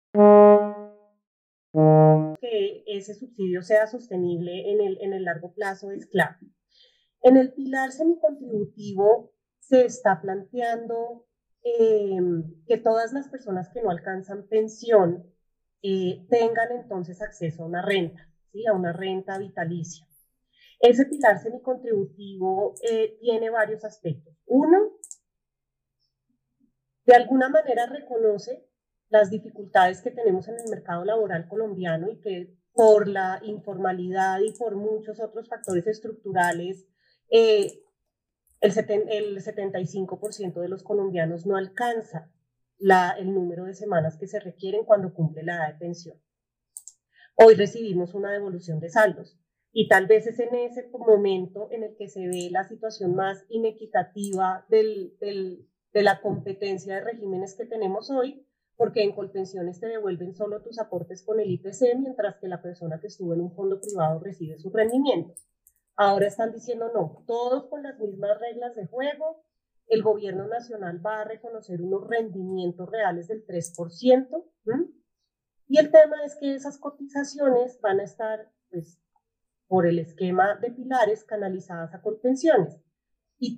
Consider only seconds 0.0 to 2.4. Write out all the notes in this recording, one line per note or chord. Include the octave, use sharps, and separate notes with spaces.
G#3
D#3